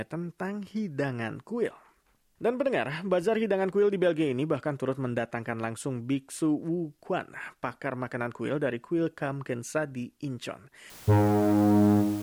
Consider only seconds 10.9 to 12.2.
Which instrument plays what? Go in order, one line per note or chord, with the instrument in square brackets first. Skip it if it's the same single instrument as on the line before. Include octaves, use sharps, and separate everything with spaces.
[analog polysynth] G#2